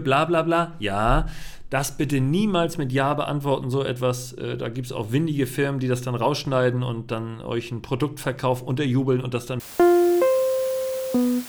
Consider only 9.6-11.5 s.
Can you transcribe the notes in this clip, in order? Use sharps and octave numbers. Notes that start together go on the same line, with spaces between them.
F4
C5
B3